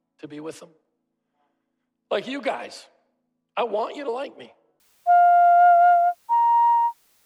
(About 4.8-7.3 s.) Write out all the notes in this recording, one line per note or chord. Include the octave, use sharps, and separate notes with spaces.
F5
A#5